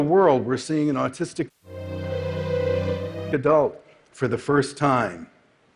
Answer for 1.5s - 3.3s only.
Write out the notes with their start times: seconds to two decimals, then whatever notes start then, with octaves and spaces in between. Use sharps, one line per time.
1.61 F#2 D#3 C5
1.92 B4
2.24 C5
2.56 D5
2.88 G2 E3 D#5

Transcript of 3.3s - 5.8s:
adult for the first time.